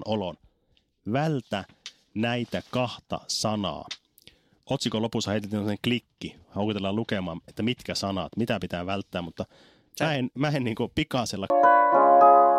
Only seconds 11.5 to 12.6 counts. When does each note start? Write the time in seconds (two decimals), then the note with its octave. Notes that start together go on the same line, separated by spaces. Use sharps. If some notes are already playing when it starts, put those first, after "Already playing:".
Already playing: D4 F4 C#5
11.63 B4
11.92 G#3 C#4 F4
12.21 G#4